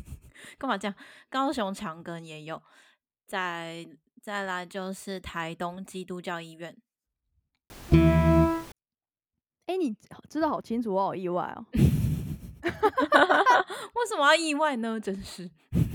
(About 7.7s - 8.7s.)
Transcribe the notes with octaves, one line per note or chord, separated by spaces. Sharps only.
D#2 E3 E4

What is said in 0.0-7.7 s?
干嘛这样？高雄长庚也有。再再来就是台东基督教医院。